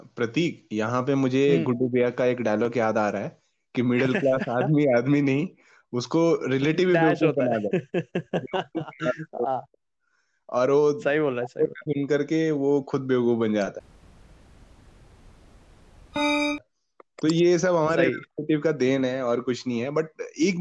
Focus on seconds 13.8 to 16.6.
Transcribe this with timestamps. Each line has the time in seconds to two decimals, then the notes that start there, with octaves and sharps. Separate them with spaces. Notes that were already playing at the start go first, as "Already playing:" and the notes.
16.16 D4 D#6 D7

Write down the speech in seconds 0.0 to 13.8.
प्रतीक यहाँ पे मुझे हम्म। गुड्डू भैया का एक डायलॉग याद आ रहा है कि मिडिल क्लास आदमी आदमी नहीं उसको रिलेटिव ही डैश बेवकूफ़ होता बना है। हाँ। और वो सही बोल रहा है सही बोल। सुन करके वो खुद बेवकूफ़ बन जाता।